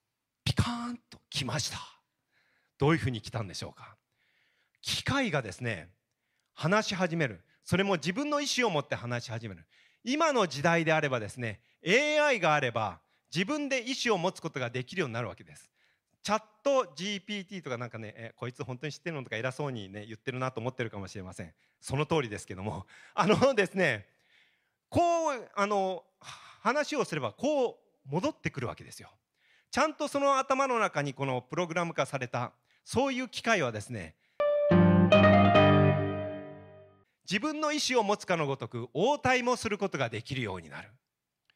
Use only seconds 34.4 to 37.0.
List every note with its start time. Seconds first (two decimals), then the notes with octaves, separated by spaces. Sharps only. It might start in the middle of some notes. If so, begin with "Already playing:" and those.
Already playing: D5
34.71 G2 F3
35.12 G2 D#3 G3 D#5
35.23 D#5
35.33 F5
35.45 F5
35.54 G2 D3 G3 D#5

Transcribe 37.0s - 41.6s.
自分の意思を持つかのごとく応対もすることができるようになる。